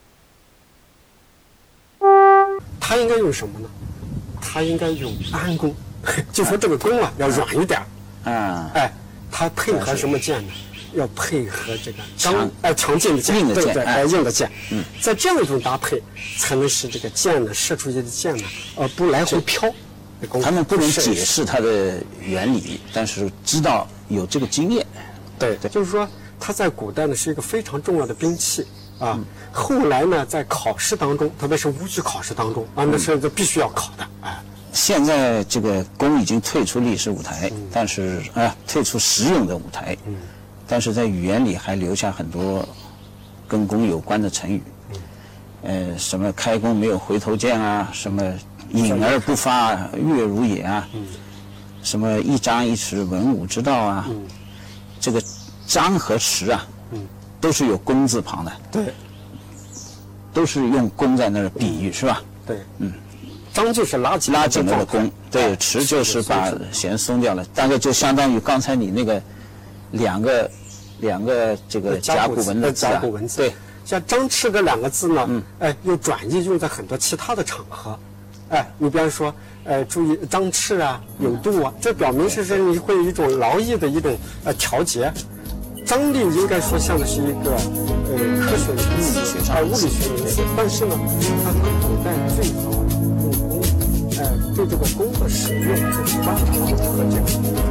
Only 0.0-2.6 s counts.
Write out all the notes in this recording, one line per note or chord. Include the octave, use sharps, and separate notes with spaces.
G4